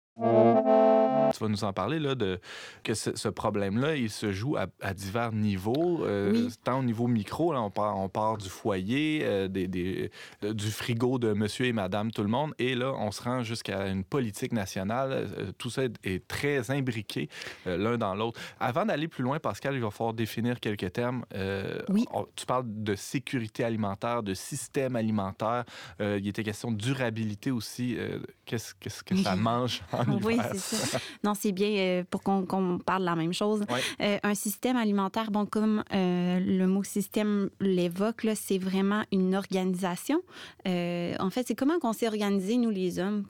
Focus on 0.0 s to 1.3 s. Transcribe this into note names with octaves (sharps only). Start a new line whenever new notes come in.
A#2 A3 A#3
A3
A#3
A3 C4
A3 C4
D3 A3